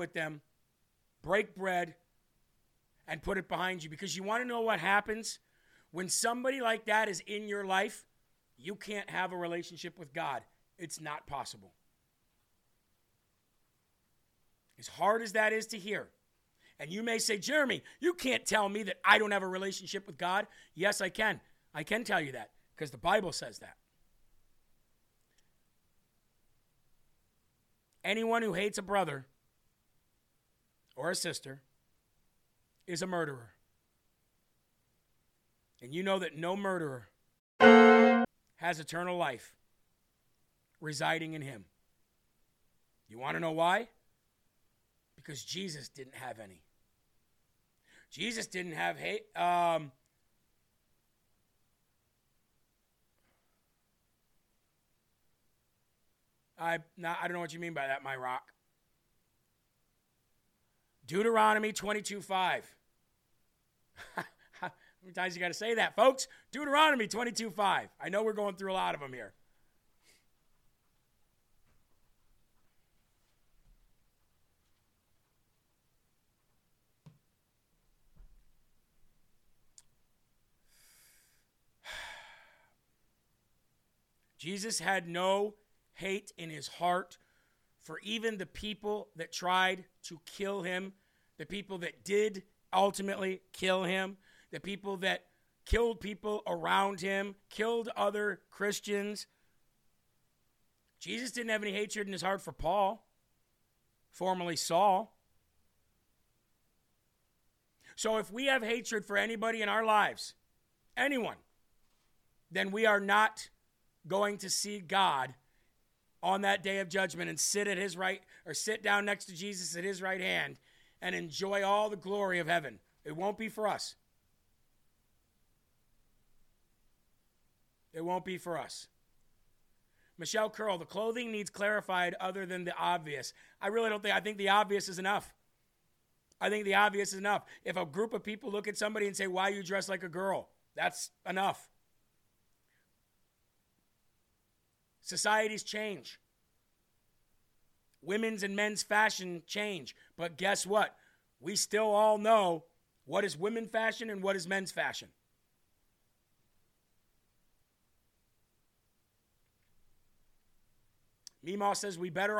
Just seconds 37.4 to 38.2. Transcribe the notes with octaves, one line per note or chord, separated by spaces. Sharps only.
A#3 A4 C5 F#5 F#6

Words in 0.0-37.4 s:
with them, break bread, and put it behind you. Because you want to know what happens when somebody like that is in your life? You can't have a relationship with God. It's not possible. As hard as that is to hear. And you may say, Jeremy, you can't tell me that I don't have a relationship with God. Yes, I can. I can tell you that because the Bible says that. Anyone who hates a brother or a sister is a murderer. And you know that no murderer